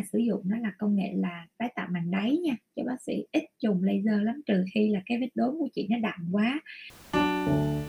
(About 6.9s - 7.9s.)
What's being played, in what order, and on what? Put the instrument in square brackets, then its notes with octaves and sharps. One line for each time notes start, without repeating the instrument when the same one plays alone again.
[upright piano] F#3 [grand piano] D4
[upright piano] D2